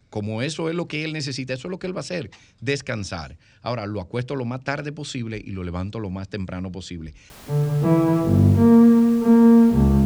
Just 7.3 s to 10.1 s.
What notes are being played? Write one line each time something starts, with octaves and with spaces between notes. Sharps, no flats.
D3
E3
G1
A#3
A#3
C#2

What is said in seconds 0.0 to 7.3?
Como eso es lo que él necesita, eso es lo que él va a hacer, descansar. Ahora, lo acuesto lo más tarde posible y lo levanto lo más temprano posible.